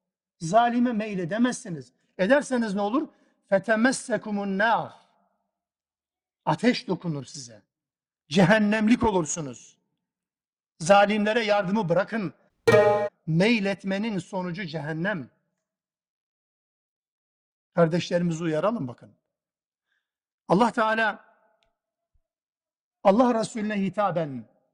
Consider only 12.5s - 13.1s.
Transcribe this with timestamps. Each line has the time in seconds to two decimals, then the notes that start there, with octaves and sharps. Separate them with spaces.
12.68 A#3
12.72 G#3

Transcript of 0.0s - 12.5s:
Zalime meyledemezsiniz. Ederseniz ne olur? Fetemessekumun nar. Ateş dokunur size. Cehennemlik olursunuz. Zalimlere yardımı bırakın.